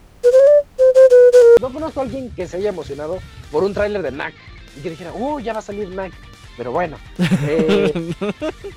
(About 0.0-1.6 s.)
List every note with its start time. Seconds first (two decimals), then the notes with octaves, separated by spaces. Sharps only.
0.24 B4
0.32 C5
0.40 C#5
0.47 D5
0.79 C5
0.95 C5
1.11 B4
1.33 B4
1.42 A#4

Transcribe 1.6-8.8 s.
no conozco a alguien que se haya emocionado por un trailer de NAC y que dijera, uh, ya va a salir NAC. Pero bueno, eh,